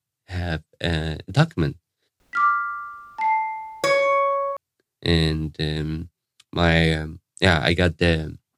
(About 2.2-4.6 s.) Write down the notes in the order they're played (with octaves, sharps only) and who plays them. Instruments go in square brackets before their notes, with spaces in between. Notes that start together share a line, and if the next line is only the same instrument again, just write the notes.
[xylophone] D6 F6 B6
A5 C7
[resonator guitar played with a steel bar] C#5